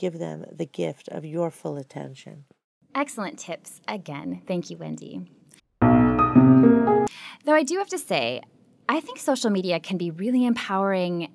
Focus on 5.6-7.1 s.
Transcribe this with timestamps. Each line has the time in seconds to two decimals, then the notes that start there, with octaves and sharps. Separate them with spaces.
5.82 B1
6.19 D#6
6.36 C3
6.63 A#3
6.87 G#4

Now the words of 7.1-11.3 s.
Though I do have to say, I think social media can be really empowering